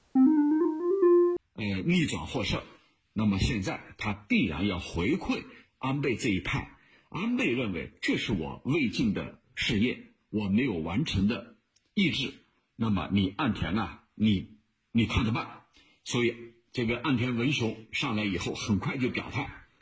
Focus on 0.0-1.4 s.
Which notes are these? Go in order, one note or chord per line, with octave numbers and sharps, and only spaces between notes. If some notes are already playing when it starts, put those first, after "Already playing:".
C4
D#4
D4
D#4
F4
D#4
F4
G4
F4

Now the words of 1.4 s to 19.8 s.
呃逆转获胜。那么现在他必然要回馈安倍这一派。安倍认为这是我未尽的事业，我没有完成的意志。那么你岸田啊，你你看着办。所以这个岸田文雄上来以后，很快就表态，